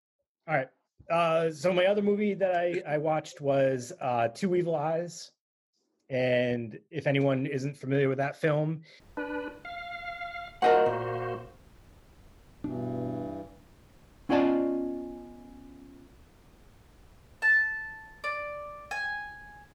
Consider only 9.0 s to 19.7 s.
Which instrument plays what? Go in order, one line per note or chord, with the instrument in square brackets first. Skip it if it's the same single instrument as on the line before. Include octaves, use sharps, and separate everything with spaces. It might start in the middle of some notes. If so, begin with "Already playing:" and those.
[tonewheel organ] D4 B4
F5
[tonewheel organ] A#3 F#4 C5 [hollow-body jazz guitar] A#4 D#5 F#5
[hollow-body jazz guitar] A#2
[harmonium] G2 E3 [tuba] B2 [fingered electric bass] D4
[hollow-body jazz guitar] B3 C#4 F4 D5 D#5 A5
[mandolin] A5
D5
G#5